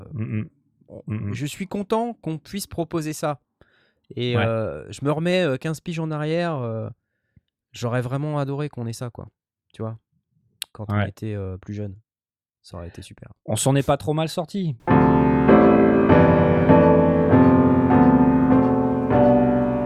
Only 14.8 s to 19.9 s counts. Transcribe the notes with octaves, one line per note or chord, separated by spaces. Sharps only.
D2 C3 F3
A1 A2 G3 C4 E4
G1 F2 C3 E3 G3
F2 E3 A3 D4
G1 F2 C3 F3
D2 C3 F3 B3
E2 B2 A3 C4
C2 B2 B3 D4